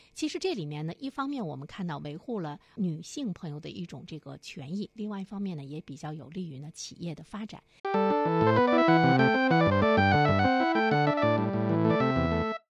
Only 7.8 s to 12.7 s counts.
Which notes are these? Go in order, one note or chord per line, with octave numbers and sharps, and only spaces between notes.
G4
G3 A4
D4
E3
A2
C5
B3 B4
D5
E4
E5
E3 F#5
C3
A3 G5
C4
E3 F#5
D5
G2
C5
A3 D5
G2 G5
D3 F#5
G2 E5
F#5
C4
E4
A3 G5
D3 F#5
D4 E5
E5
A2 D5
G3
A2
E3
A3
D5
C3 E5
E2
A3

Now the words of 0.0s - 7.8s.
其实这里面呢，一方面我们看到维护了女性朋友的一种这个权益，另外一方面呢也比较有利于呢企业的发展。